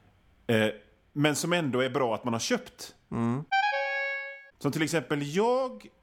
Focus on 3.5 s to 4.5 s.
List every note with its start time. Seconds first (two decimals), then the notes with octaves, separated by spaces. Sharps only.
3.52 G5
3.62 G#5
3.73 C#5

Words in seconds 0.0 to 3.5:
Eh, men som ändå är bra att man har köpt. Mm.